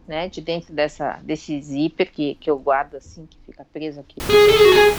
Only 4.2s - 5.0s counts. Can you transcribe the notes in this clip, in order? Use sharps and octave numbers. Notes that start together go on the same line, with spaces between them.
G#4
A4
G#4
F#4
G#4